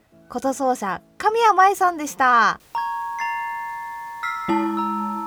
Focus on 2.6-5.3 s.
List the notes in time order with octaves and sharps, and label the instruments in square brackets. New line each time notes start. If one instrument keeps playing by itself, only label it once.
[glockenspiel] A#5 C#6 G#6
A#5 A6 C7
[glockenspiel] E6 [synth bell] F6 B6 C7
[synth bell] G#3 E4 A5
[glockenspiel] A#5 E6